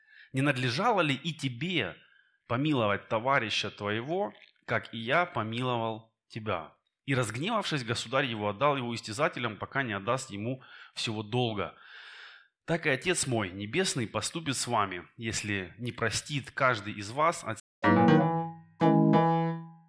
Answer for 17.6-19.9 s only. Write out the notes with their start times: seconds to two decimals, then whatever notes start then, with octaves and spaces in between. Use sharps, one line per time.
17.84 G#2 F#3 A#3 E4 B4
17.96 A#2
18.08 D#3
18.20 E3
18.81 D#3 E3 G#3 C#4 E4
19.13 E3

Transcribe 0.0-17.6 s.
Не надлежало ли и тебе помиловать товарища твоего, как и я помиловал тебя?» И разгневавшись, государь его отдал его истязателям, пока не отдаст ему всего долга. Так и Отец мой Небесный поступит с вами, если не простит каждый из вас от